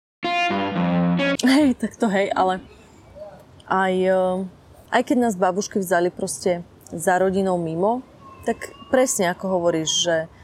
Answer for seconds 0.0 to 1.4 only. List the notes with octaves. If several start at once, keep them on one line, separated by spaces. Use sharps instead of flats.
F4
G2
F2
C#4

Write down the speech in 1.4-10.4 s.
Hej, tak to hej, ale aj, eh, aj keď nás babušky vzali proste za rodinou mimo, tak presne ako hovoríš, že